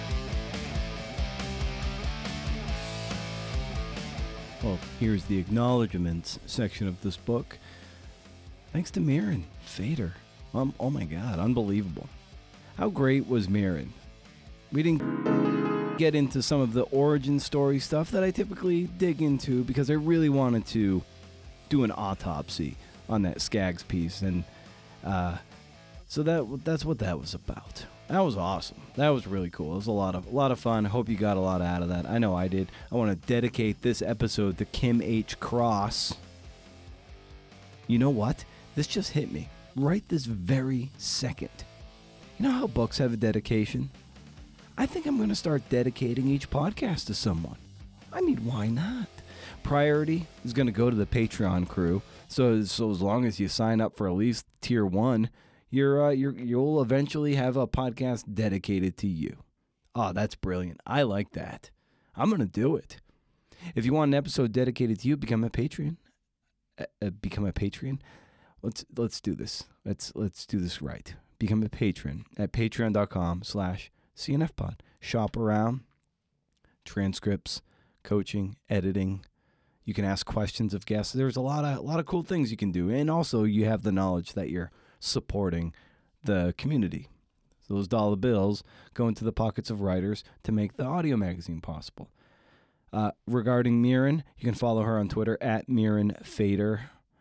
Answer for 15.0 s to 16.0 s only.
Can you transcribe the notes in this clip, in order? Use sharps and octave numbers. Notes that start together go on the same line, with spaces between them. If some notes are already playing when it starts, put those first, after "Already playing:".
Already playing: C#3 E3 G#3 B3 D#4
C#3 E3 G#3 B3 D#4 A4
G#4
G#4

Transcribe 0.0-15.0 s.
Well, here's the acknowledgments section of this book. Thanks to Mirin Fader. Um, oh my god, unbelievable. How great was Mirin? We didn't